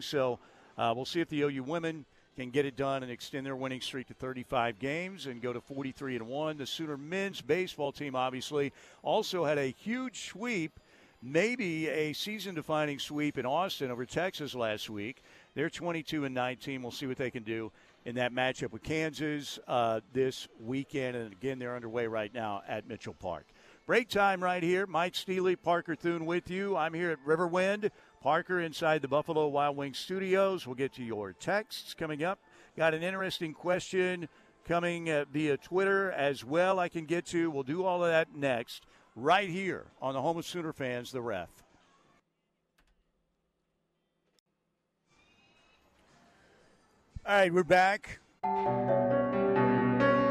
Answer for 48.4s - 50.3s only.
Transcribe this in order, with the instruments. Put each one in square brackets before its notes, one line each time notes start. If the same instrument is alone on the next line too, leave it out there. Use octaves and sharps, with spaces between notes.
[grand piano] G3 [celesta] F#5 A5
[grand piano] B2 [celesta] D5 F#5
[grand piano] B2 [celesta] C#5 E5
[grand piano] C#4 [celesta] C#5
[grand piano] G3 [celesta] C#5
[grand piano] B2
[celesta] B4
[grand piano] B2
C#4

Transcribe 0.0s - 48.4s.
So uh, we'll see if the OU women can get it done and extend their winning streak to 35 games and go to 43 and 1. The Sooner men's baseball team obviously also had a huge sweep, maybe a season defining sweep in Austin over Texas last week. They're 22 and 19. We'll see what they can do in that matchup with Kansas uh, this weekend. And again, they're underway right now at Mitchell Park. Break time right here. Mike Steely, Parker Thune with you. I'm here at Riverwind. Parker inside the Buffalo Wild Wings studios. We'll get to your texts coming up. Got an interesting question coming uh, via Twitter as well. I can get to. We'll do all of that next, right here on the home of Sooner fans, the Ref. All right, we're back